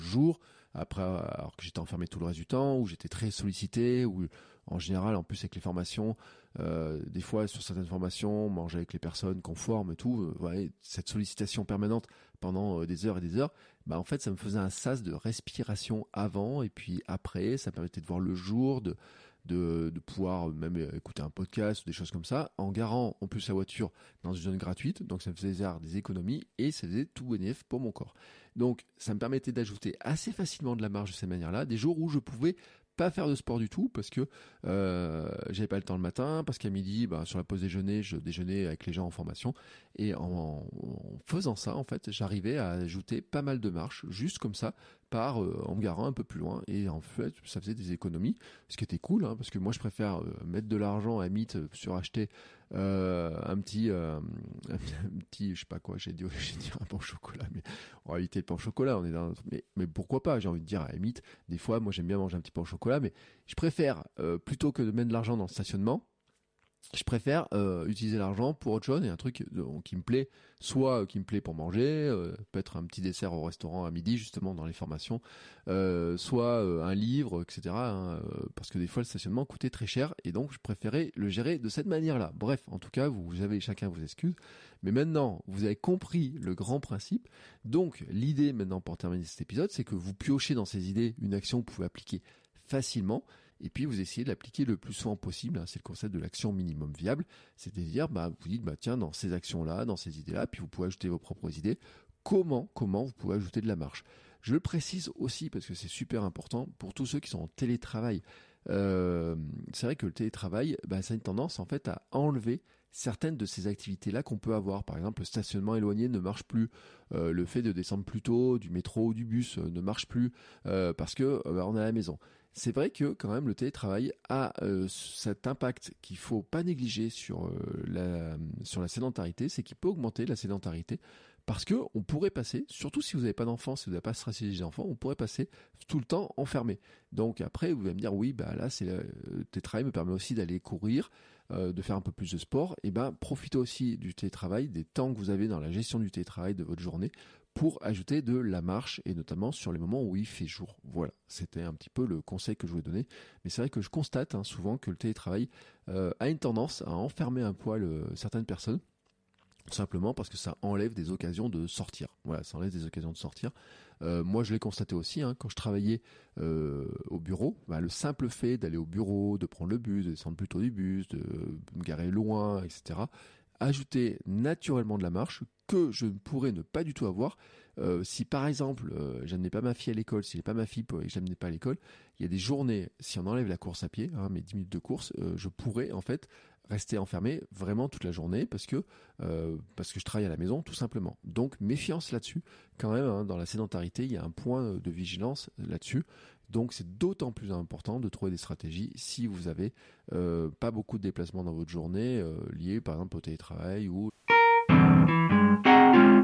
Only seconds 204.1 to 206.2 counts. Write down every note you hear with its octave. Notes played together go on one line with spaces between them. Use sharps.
A#4
E2 G2 B2 D3 C4
E3
G2 G#3
C4 F#4 G#4 D#5 F#5 A#5
G#3 A#3 C4 C#4 F4